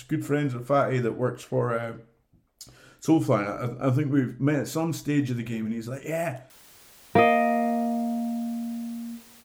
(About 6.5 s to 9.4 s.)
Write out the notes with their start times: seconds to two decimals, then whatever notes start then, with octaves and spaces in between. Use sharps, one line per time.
7.15 A#3 D#5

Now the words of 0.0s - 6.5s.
good friends with Fatty that works for uh, Soulfly. I, I think we've met at some stage of the game." And he's like, "Yeah."